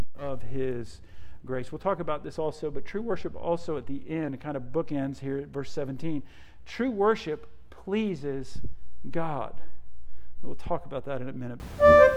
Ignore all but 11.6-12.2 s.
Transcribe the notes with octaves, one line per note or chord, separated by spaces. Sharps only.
D#2 D5
C5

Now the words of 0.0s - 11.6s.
of His grace. We'll talk about this also, but true worship also at the end, kind of bookends here at verse 17. True worship pleases God. We'll talk about that in a minute.